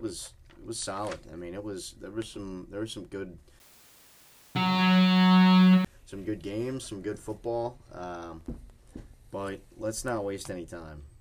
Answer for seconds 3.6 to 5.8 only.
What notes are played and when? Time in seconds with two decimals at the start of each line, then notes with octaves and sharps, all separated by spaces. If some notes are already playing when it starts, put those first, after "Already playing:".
4.56 F#3 F#4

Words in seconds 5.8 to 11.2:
some good games, some good football. Um, but let's not waste any time.